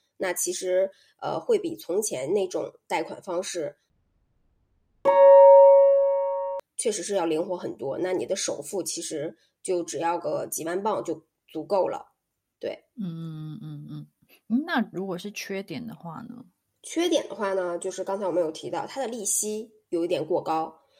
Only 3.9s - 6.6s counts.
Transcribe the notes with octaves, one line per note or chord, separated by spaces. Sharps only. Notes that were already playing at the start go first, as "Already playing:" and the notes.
C#5 A#5